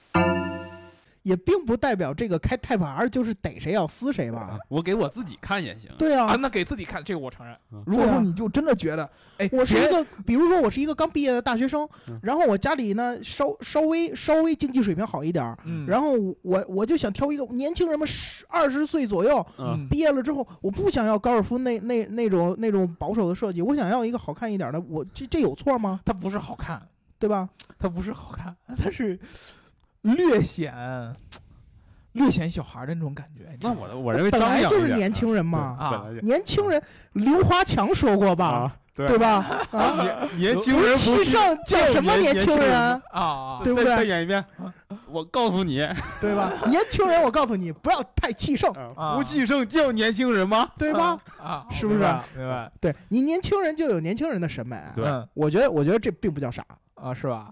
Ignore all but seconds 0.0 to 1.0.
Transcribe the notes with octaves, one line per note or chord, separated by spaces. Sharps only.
F#2 F3 E4 A5 F6